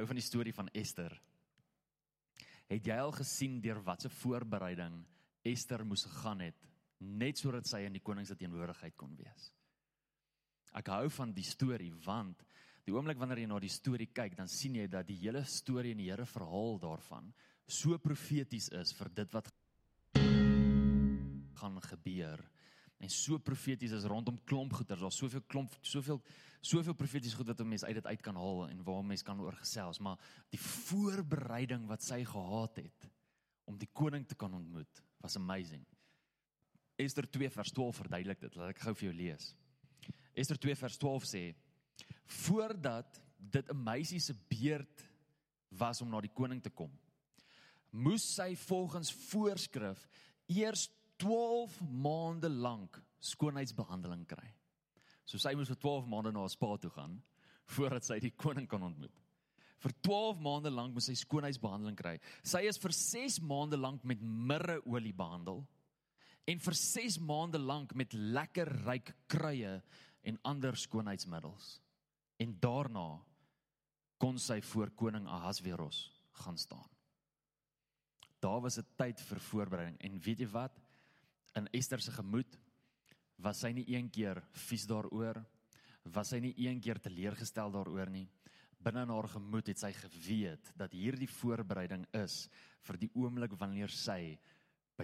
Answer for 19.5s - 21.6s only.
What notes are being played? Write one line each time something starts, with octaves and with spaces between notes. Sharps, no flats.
C2 C#3 G#3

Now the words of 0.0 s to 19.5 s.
hou van die storie van Esther. Het jy al gesien deur watse voorbereiding Esther moes gegaan het net sodat sy in die koning se teenwoordigheid kon wees. Ek hou van die storie want die oomblik wanneer jy na die storie kyk, dan sien jy dat die hele storie en die hele verhaal daarvan so profeties is vir dit wat